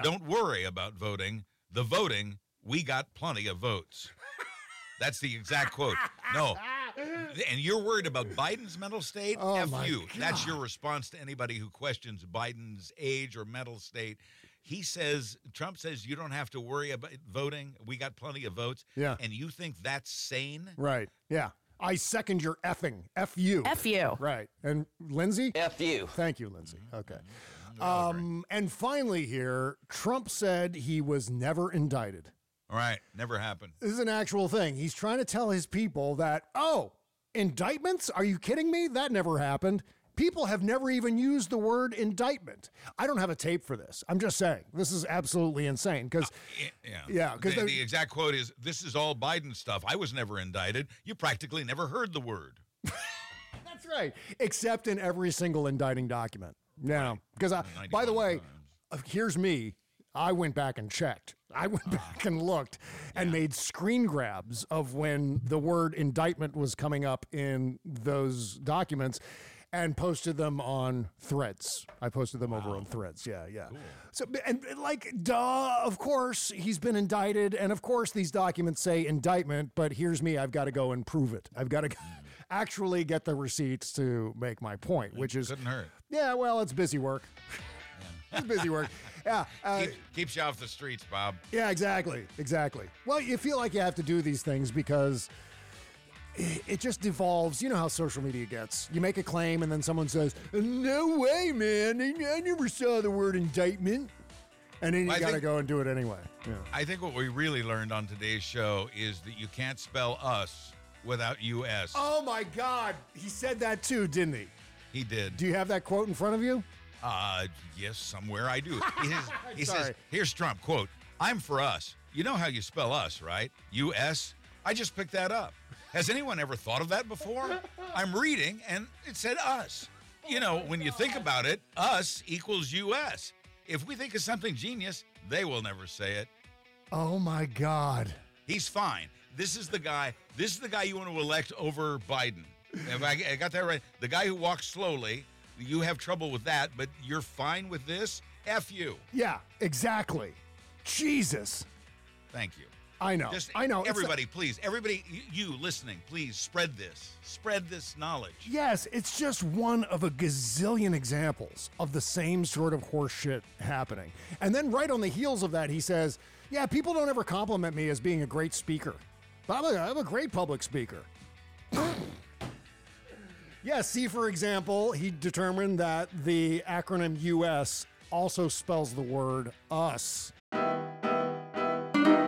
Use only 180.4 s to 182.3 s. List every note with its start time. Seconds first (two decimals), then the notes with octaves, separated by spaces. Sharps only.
180.52 D#3 G3 B3 E4
181.03 D#3 G3 B3 E4
181.54 D#3 G3 B3 E4
181.94 D4
182.05 D#3 G3 B3 D#4 E4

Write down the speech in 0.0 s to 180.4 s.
Don't worry about voting. The voting, we got plenty of votes. That's the exact quote. No. And you're worried about Biden's mental state? Oh, F you. That's your response to anybody who questions Biden's age or mental state. He says, Trump says, you don't have to worry about voting. We got plenty of votes. Yeah. And you think that's sane? Right. Yeah. I second your effing. F you. F you. Right. And Lindsay? F you. Thank you, Lindsay. Okay. Um, and finally, here, Trump said he was never indicted. All right. Never happened. This is an actual thing. He's trying to tell his people that, oh, indictments? Are you kidding me? That never happened. People have never even used the word indictment. I don't have a tape for this. I'm just saying. This is absolutely insane because Yeah. Yeah, 'cause the, the- exact quote is This is all Biden stuff. I was never indicted. You practically never heard the word. That's right. Except in every single indicting document. Yeah. Because I, by the way, uh, here's me. I went back and checked. I went back and looked and made screen grabs of when the word indictment was coming up in those documents and posted them on threads. I posted them over on threads. Yeah, yeah. So and and, like duh, of course he's been indicted and of course these documents say indictment, but here's me, I've got to go and prove it. I've got to actually get the receipts to make my point, which is Couldn't hurt. yeah, well, it's busy work. it's busy work. Yeah. Uh, Keep, keeps you off the streets, Bob. yeah, exactly. Exactly. Well, you feel like you have to do these things because it just devolves. You know how social media gets. You make a claim and then someone says, No way, man. I never saw the word indictment. And then you I got to go and do it anyway. Yeah. I think what we really learned on today's show is that you can't spell us without US. Oh, my God. He said that too, didn't he? He did. Do you have that quote in front of you? Uh, yes, somewhere I do. He, says, he says, here's Trump, quote, I'm for us. You know how you spell us, right? U-S. I just picked that up. Has anyone ever thought of that before? I'm reading and it said us. You know, when you think about it, us equals U.S. If we think of something genius, they will never say it. Oh, my God. He's fine. This is the guy. This is the guy you want to elect over Biden. If I, I got that right, the guy who walks slowly, you have trouble with that, but you're fine with this. F you. Yeah, exactly. Jesus. Thank you. I know. Just I know. Everybody, please. Everybody, you listening, please spread this. Spread this knowledge. Yes, it's just one of a gazillion examples of the same sort of horseshit happening. And then right on the heels of that, he says, Yeah, people don't ever compliment me as being a great speaker. But I'm a, I'm a great public speaker. yeah, see, for example, he determined that the acronym US also spells the word us.